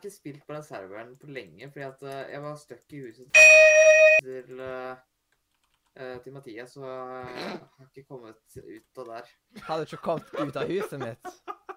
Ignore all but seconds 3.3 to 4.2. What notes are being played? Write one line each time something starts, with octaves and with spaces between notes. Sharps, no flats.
D#5 D#7